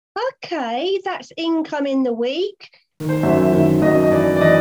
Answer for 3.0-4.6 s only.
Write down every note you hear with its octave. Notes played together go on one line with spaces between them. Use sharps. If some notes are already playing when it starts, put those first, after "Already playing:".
Already playing: D#3
C5
F#2 E5
E5
D#3 E5
F#2 D#5
D#5
E3 D5
D5
E3 D#5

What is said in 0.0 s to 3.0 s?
okay, that's income in the week.